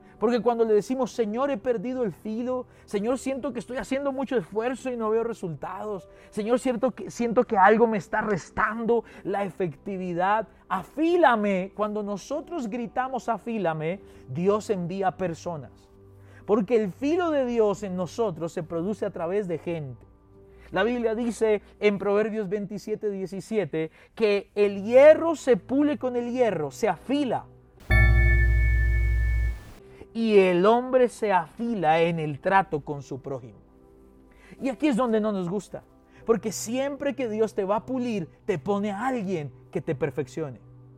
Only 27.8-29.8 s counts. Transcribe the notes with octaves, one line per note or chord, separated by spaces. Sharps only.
A#1 G#2 A6 C#7